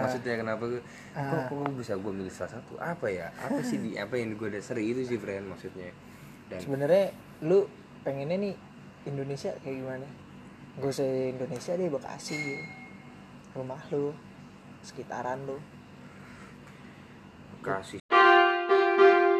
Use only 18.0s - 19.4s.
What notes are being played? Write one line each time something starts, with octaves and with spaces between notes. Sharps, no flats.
F4 G4
F4 G4
F4 G4